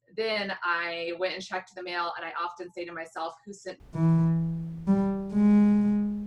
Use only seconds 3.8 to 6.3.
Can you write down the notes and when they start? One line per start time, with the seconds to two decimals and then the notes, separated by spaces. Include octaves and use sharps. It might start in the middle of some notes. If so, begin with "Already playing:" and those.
3.95 E3
4.87 G3
5.34 G#3